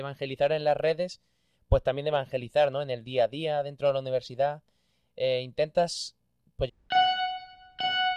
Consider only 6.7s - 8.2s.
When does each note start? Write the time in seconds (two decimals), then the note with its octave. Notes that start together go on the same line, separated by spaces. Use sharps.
6.92 F#5
7.80 F#5